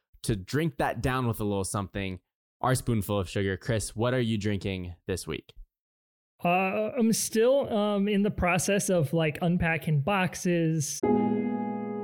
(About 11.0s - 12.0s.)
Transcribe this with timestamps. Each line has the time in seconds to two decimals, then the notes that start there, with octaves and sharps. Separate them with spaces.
11.03 A#2 G#3 B3 G#4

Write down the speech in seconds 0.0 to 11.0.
to drink that down with a little something. Our spoonful of sugar. Chris, what are you drinking this week? Uh, I'm still um, in the process of like unpacking boxes.